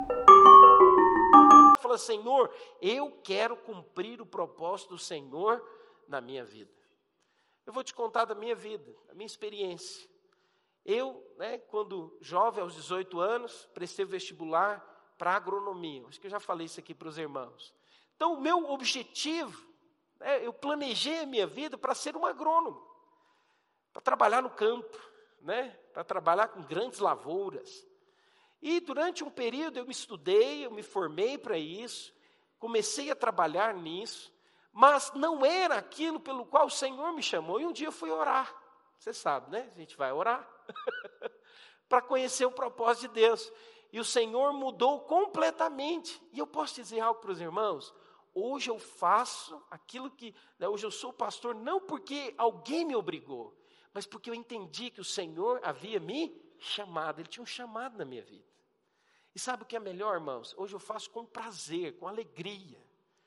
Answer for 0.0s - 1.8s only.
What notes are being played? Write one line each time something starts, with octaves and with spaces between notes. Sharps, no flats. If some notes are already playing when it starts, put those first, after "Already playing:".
Already playing: C#4
B4
G4 D6
C#4 C#6
B4
F#4
E4
E4
D4 D6
D4 D6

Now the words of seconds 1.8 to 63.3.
Fala, Senhor, eu quero cumprir o propósito do Senhor na minha vida. Eu vou te contar da minha vida, da minha experiência. Eu, né, quando jovem, aos 18 anos, prestei vestibular para agronomia. Acho que eu já falei isso aqui para os irmãos. Então, o meu objetivo, né, eu planejei a minha vida para ser um agrônomo, para trabalhar no campo, né, para trabalhar com grandes lavouras. E durante um período eu me estudei, eu me formei para isso, comecei a trabalhar nisso, mas não era aquilo pelo qual o Senhor me chamou. E um dia eu fui orar. Você sabe, né? A gente vai orar para conhecer o propósito de Deus. E o Senhor mudou completamente. E eu posso dizer algo para os irmãos? Hoje eu faço aquilo que. Né, hoje eu sou pastor não porque alguém me obrigou, mas porque eu entendi que o Senhor havia me chamado, Ele tinha um chamado na minha vida. E sabe o que é melhor, irmãos? Hoje eu faço com prazer, com alegria.